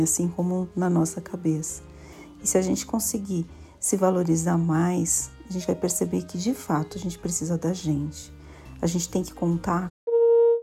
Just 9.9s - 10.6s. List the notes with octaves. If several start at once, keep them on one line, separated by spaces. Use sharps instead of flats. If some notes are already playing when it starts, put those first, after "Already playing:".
A#4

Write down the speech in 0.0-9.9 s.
assim como na nossa cabeça. E se a gente conseguir se valorizar mais, a gente vai perceber que de fato a gente precisa da gente a gente tem que contar